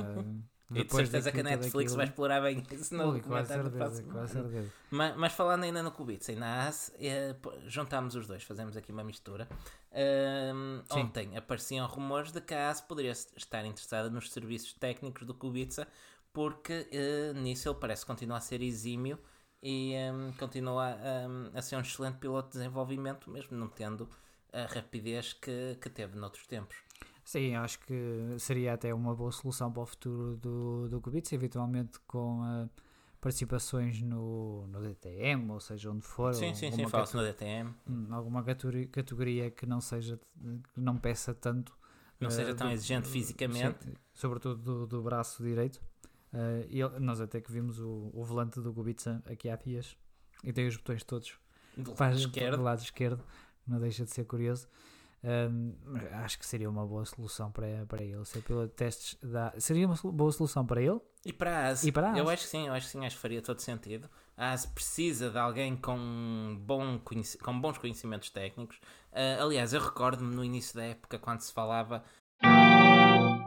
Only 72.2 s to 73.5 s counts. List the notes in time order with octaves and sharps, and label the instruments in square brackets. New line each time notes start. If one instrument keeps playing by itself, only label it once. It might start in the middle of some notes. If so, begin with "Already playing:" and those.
[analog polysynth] A#2 E3 F#3 [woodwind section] A#3 [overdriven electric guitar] G4 [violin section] G5 D6